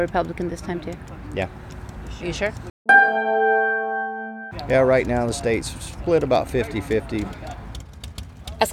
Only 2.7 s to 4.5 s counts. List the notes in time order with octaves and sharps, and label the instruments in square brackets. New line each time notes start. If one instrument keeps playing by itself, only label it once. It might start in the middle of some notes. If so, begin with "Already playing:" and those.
[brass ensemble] A3 [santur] G5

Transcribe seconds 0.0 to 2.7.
Republican this time too? Yeah. Are you sure?